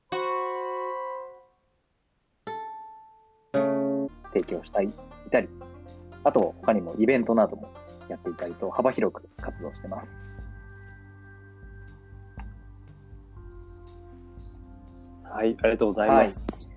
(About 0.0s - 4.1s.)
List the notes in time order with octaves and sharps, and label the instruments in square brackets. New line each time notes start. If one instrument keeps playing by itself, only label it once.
[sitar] F#4 [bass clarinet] C5 [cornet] B5
[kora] A4
C#3 A3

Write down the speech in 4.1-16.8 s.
提供したい、いたり、あと他にもイベントなどもやっていたりと幅広く活動してます。はい、ありがとうございます。